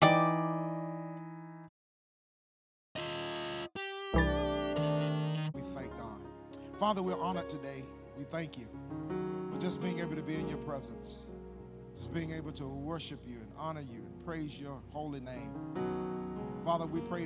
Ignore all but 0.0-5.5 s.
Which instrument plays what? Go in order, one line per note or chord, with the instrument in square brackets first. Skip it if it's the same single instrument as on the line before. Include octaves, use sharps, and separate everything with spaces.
[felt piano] E3 D#4 D#5 [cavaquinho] D5 G5 D6
[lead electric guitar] F4 D#5
G4
[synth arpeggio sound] C2 E3 A6 [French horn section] C3 A3 D4
[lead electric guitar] D#3 A#4